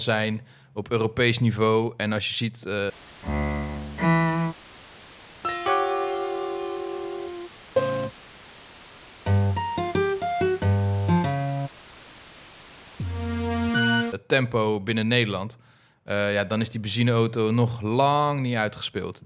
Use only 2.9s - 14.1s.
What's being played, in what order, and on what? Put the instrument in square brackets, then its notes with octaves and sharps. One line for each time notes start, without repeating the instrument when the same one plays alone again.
[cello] D2
E3
[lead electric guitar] F4 [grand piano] E6 A#6
[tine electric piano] G4 C#5 F#5 [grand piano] D6
[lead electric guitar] A2 C#3 [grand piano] C5
[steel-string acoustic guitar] G2
A#5
F4
G4
F5
F#4
G2
F3
C#3
[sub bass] F2 [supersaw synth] A#3
[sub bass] A#2 [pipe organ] F#6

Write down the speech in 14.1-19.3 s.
tempo binnen Nederland, eh, ja, dan is die benzineauto nog lang niet uitgespeeld.